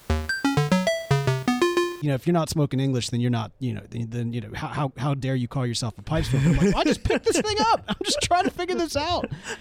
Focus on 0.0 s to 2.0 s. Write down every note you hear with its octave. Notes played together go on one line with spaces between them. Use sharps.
D#2
G6
C#4
D3
F#3
E5
C#3
C3
B3
F4
F4